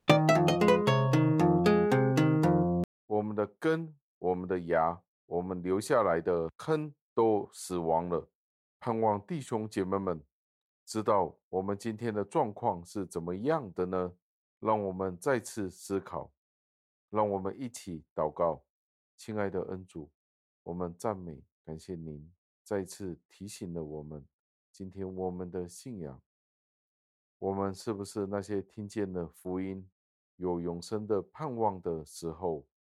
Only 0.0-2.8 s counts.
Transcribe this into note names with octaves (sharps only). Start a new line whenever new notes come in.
D#3 D5
E5
F2
D#5
G#3
B4
C3 C#5
D#3
F2
G#3
C3
D#3
F2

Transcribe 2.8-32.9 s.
我们的根、我们的芽、我们留下来的坑都死亡了。盼望弟兄姐妹们知道我们今天的状况是怎么样的呢？让我们再次思考，让我们一起祷告，亲爱的恩主，我们赞美。感谢您再次提醒了我们，今天我们的信仰，我们是不是那些听见了福音、有永生的盼望的时候，